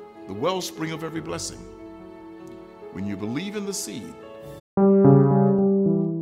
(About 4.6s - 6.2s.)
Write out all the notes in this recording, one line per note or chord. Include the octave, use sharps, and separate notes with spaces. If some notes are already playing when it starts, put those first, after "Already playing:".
G3
C#3
G3
G3
E3